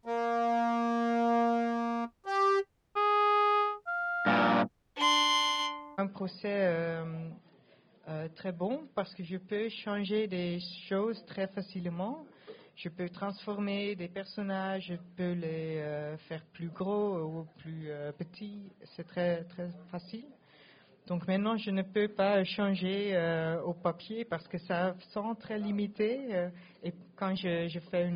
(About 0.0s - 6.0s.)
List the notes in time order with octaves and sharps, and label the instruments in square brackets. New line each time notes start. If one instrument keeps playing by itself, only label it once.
[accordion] A#3
G4
[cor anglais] G#4
F5
[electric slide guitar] G2 A#2
[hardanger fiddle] D4 C6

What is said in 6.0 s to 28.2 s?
un procès euh, euh, très bon parce que je peux changer des choses très facilement. Je peux transformer des personnages, je peux les faire plus gros ou plus petits. C'est très très facile. Donc maintenant, je ne peux pas changer au papier parce que ça sent très limité. et quand je, je, fais une